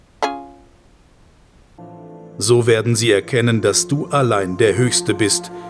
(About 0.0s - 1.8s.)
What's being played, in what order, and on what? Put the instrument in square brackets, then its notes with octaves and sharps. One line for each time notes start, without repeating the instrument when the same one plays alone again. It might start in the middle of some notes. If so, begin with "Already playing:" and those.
[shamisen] C#4 F4 G#4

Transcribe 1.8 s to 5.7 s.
So werden sie erkennen, dass du allein der Höchste bist